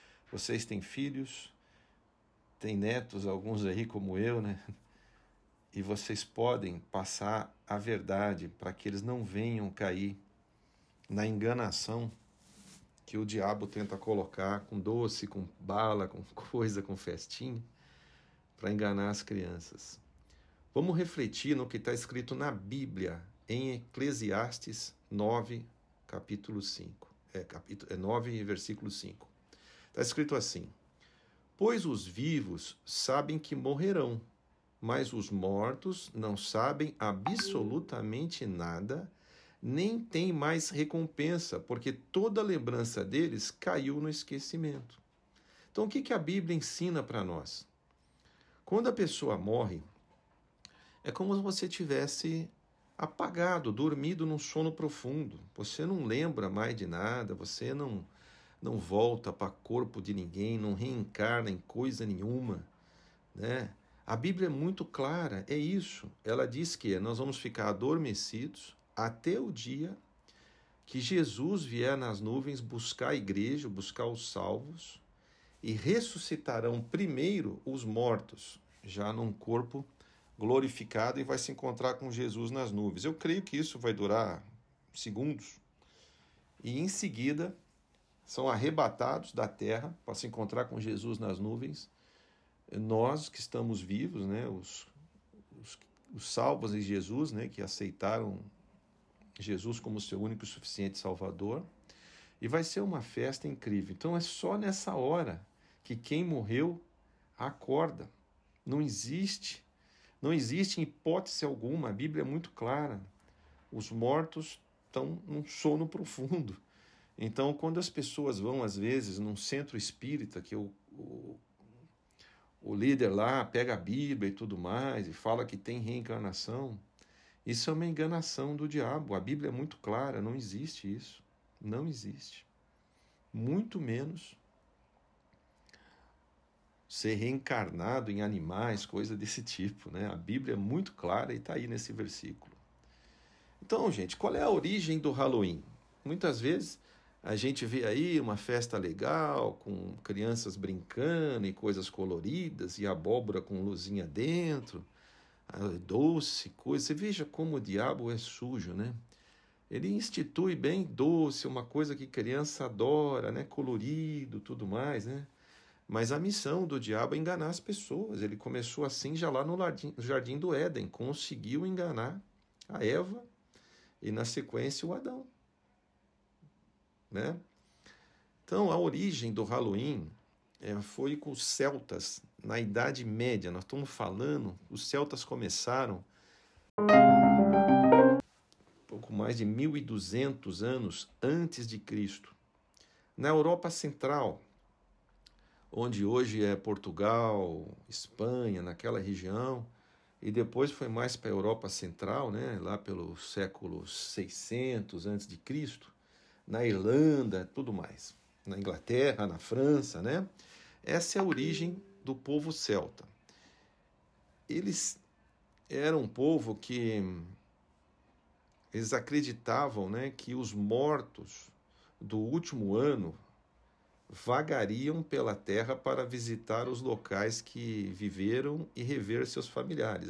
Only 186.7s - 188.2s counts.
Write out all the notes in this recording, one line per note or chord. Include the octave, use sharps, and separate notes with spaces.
G#3
D#5
C3 F5
C#2
C#2
G3
G3 G5
C3 G5
C3 D#5
A#4
C#4 C5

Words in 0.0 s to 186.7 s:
Vocês têm filhos, têm netos, alguns aí como eu, né? E vocês podem passar a verdade para que eles não venham cair na enganação que o diabo tenta colocar com doce, com bala, com coisa, com festinha, para enganar as crianças. Vamos refletir no que está escrito na Bíblia, em Eclesiastes 9, capítulo 5. É, capítulo, é 9, versículo 5. Está escrito assim: Pois os vivos sabem que morrerão, mas os mortos não sabem absolutamente nada, nem têm mais recompensa, porque toda lembrança deles caiu no esquecimento. Então, o que, que a Bíblia ensina para nós? Quando a pessoa morre, é como se você tivesse apagado, dormido num sono profundo. Você não lembra mais de nada, você não não volta para corpo de ninguém, não reencarna em coisa nenhuma, né? A Bíblia é muito clara, é isso. Ela diz que nós vamos ficar adormecidos até o dia que Jesus vier nas nuvens buscar a igreja, buscar os salvos, e ressuscitarão primeiro os mortos, já num corpo glorificado, e vai se encontrar com Jesus nas nuvens. Eu creio que isso vai durar segundos, e em seguida são arrebatados da terra para se encontrar com Jesus nas nuvens. Nós que estamos vivos, né, os, os, os salvos em Jesus, né, que aceitaram Jesus como seu único e suficiente Salvador. E vai ser uma festa incrível. Então é só nessa hora que quem morreu acorda. Não existe, não existe hipótese alguma. A Bíblia é muito clara. Os mortos estão num sono profundo. Então, quando as pessoas vão, às vezes, num centro espírita, que o, o, o líder lá pega a Bíblia e tudo mais, e fala que tem reencarnação, isso é uma enganação do diabo. A Bíblia é muito clara, não existe isso. Não existe. Muito menos ser reencarnado em animais, coisa desse tipo. Né? A Bíblia é muito clara e está aí nesse versículo. Então, gente, qual é a origem do Halloween? Muitas vezes a gente vê aí uma festa legal, com crianças brincando e coisas coloridas e abóbora com luzinha dentro, doce, coisa. Você veja como o diabo é sujo, né? Ele institui bem doce, uma coisa que criança adora, né? Colorido, tudo mais, né? Mas a missão do diabo é enganar as pessoas. Ele começou assim já lá no jardim do Éden, conseguiu enganar a Eva e na sequência o Adão né? Então, a origem do Halloween é, foi com os celtas na Idade Média. Nós estamos falando, os celtas começaram